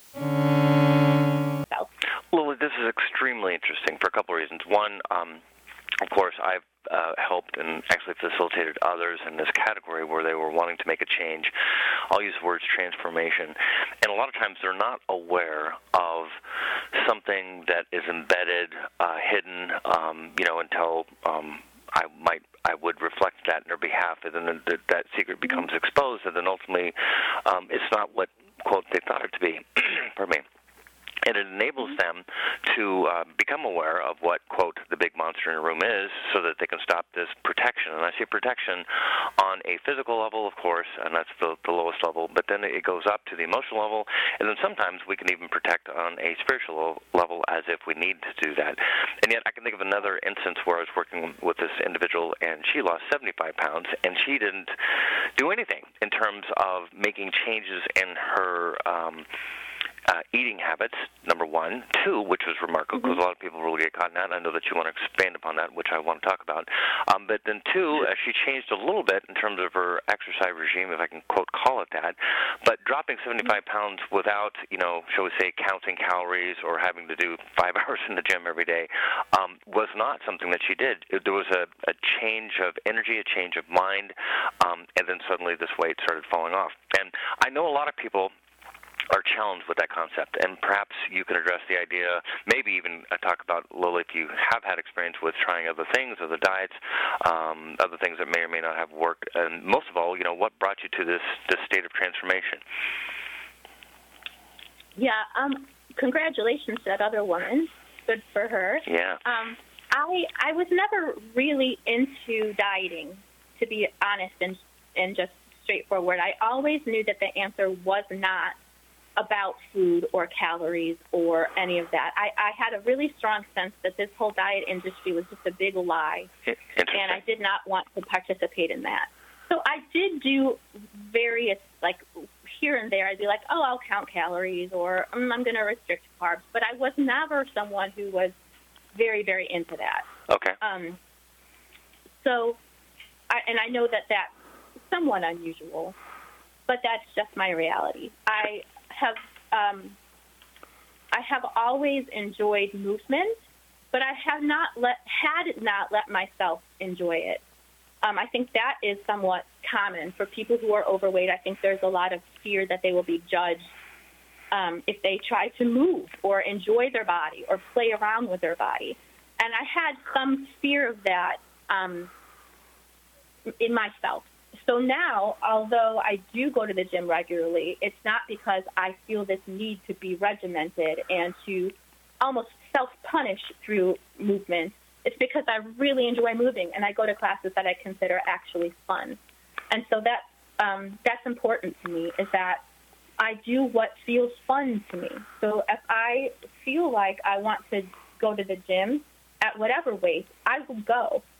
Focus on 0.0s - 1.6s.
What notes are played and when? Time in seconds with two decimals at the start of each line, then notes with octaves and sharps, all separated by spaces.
0.19 D3 C#4